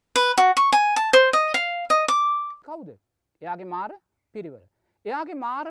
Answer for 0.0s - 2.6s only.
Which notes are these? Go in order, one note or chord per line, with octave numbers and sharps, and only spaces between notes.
B4
F#4
C#6
G#5
A5
C5
D#5
F5
D#5
D6